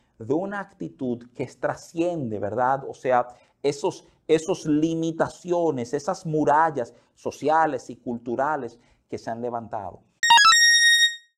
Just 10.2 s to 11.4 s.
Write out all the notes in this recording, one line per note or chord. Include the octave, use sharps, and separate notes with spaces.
A#6
A#5
G#6
E6
A#6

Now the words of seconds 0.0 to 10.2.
de una actitud que trasciende, ¿verdad? O sea, esos, esos limitaciones, esas murallas sociales y culturales que se han levantado.